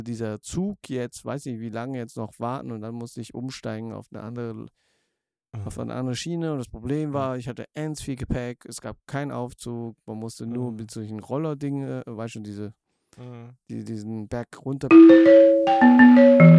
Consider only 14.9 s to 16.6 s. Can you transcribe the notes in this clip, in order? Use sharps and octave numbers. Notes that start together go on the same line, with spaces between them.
E4
C5
C#5
G5
B3
B3
C#5
E3